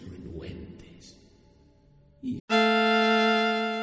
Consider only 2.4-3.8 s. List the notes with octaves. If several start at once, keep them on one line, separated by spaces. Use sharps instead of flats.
A3 F5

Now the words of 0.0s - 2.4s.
renuentes, y